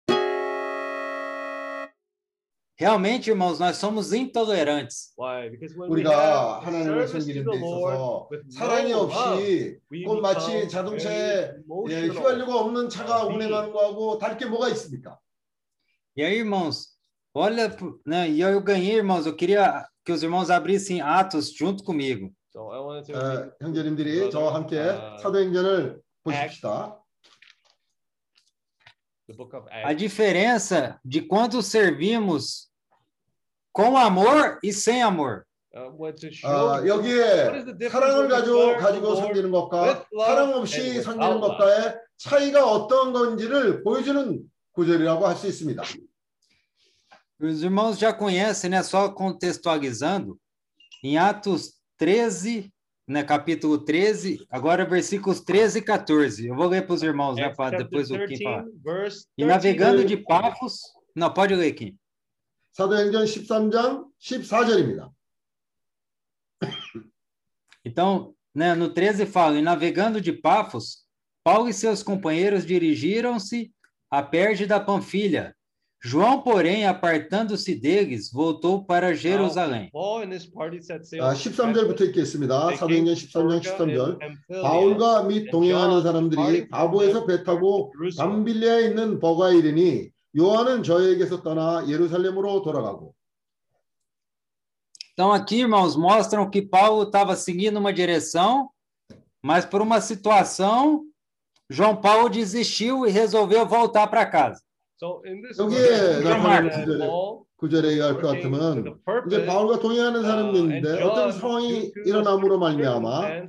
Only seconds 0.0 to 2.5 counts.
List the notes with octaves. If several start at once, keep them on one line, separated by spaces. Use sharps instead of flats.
C#4 F#4 G#4 D#5 E5 G#5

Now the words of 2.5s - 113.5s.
realmente, irmãos, nós somos intolerantes. Why? Because when we 우리가 have 하나님을 service to 섬기는 the 데 Lord 있어서 with no 사랑이 love, 없이 we 곧 마치 become 자동차에 very 예, emotional. 휘발유가 없는 차가 운행하는 거하고 다를 게 뭐가 있습니까? E aí, irmãos, olha, pro- né, e eu ganhei, irmãos, eu queria que os irmãos abrissem Atos junto comigo. So I wanted to 어, read 형제님들이 저와 함께 아, 사도행전을 보십시다. the book of A Acts. diferença de quando servimos com amor e sem amor. Uh, what to show 아, you- what is 여기에 the difference 사랑을 when we 가지고 serve the 가지고 Lord 섬기는 것과 with love 사랑 and 없이 without 섬기는 love? 것과의 차이가 어떤 건지를 보여주는 구절이라고 할 수 있습니다. Os irmãos já conhecem, né? Só contextualizando, em Atos 13, né? Capítulo 13, agora versículos 13 e 14. Eu vou ler para os irmãos, né? Acts Para chapter depois o Kim falar. 13, verse E 13. navegando de Pafos. Não, pode ler, Kim. 사도행전 13장 14절입니다. Então, né, no 13 fala: E navegando de Pafos, Paulo e seus companheiros dirigiram-se a Perge da Panfilha. João, porém, apartando-se deles, voltou para Jerusalém. Paul and his party set sail 아, to 13절부터 Ephesus. 읽겠습니다. They 사도행전 came to 13장 Perga 13절. and Pamphylia. 바울과 및 동행하는 사람들이 바보에서 배 타고 밤빌리아에 있는 버가에 이르니 요한은 저에게서 떠나 예루살렘으로 돌아가고 Então, aqui, irmãos, mostram que Paulo estava seguindo uma direção, mas por uma situação, João Paulo desistiu e resolveu voltar para casa. So in this 여기에 나타나는 구절에 의할 것 같으면 the 이제 purpose 바울과 동행하는 있는데 John, 어떤 상황이 일어남으로 말미암아